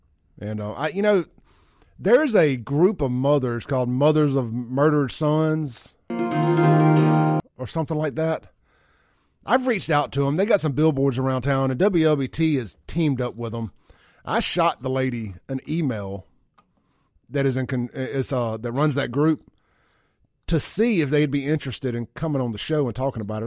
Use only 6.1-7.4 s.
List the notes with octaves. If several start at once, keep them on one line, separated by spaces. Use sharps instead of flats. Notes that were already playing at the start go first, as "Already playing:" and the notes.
Already playing: F3 A#3
F4
D#3 C4 D#4
D#4 F4
F4
D#3 C4 G4
A#4
C3 G3 A#3 D#5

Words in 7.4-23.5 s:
or something like that. I've reached out to them. They got some billboards around town, and WLBT has teamed up with them. I shot the lady an email that is in con- is uh that runs that group to see if they'd be interested in coming on the show and talking about it.